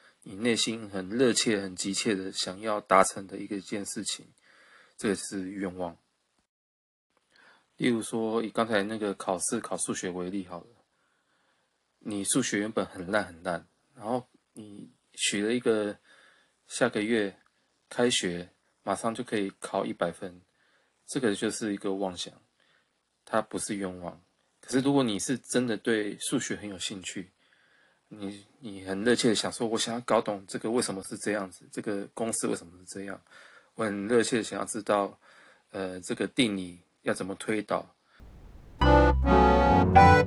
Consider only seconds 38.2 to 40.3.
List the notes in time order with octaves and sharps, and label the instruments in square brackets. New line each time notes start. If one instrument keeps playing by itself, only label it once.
[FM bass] C2 [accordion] E3 F3 D4 [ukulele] B5
[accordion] F3 B3 C#4 [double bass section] F#3 A3
[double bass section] A1 F#2
[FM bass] F2 [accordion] D3 B4 [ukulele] D5 F#5 G5